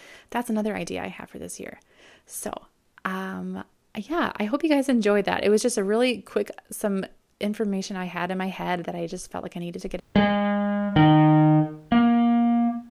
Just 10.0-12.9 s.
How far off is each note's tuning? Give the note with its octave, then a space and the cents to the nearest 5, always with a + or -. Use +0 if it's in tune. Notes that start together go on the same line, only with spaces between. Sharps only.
G#3 -30
D#3 -20
A#3 +20